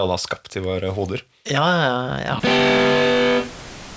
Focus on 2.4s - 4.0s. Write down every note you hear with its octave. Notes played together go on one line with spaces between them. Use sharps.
B3 G4